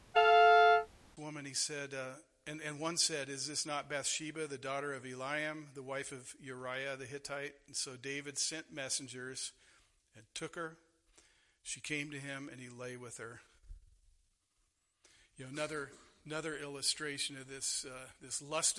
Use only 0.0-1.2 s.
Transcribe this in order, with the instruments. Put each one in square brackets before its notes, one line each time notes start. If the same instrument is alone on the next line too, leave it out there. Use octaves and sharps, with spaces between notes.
[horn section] A4 F5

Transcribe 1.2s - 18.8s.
woman. He said, uh, and, and one said, Is this not Bathsheba, the daughter of Eliam, the wife of Uriah the Hittite? And so David sent messengers and took her. She came to him, and he lay with her. You know, another another illustration of this uh, this lust